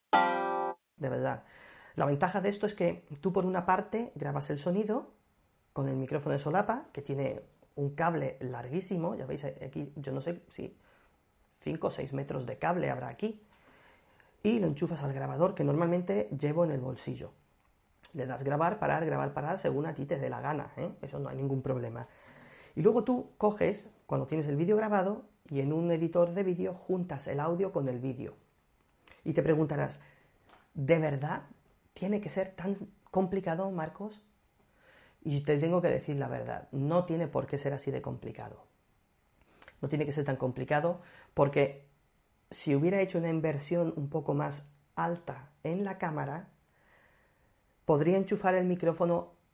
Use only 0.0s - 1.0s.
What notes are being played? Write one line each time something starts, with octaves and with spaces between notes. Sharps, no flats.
F3 G3 C4 G4 F5